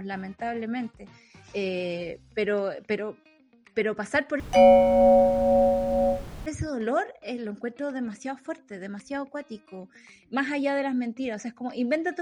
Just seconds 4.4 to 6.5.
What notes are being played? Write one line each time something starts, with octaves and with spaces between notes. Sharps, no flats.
A#3 C#5 F#5